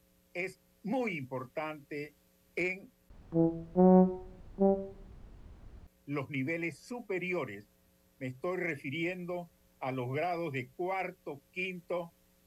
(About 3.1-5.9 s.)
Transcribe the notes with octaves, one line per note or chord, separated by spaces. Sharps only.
E3
F#3
G3